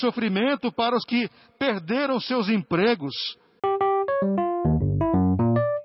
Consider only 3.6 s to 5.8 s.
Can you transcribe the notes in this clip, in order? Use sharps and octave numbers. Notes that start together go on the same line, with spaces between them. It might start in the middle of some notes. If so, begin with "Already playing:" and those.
G4
G4
C#5
G3
F4
D#2
G1
E4
F#2
A#2
D5